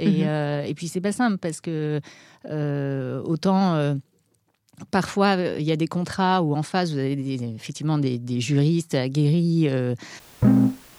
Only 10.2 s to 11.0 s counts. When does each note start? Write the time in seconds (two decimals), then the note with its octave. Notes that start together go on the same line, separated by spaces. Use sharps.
10.42 B2 G#3 C4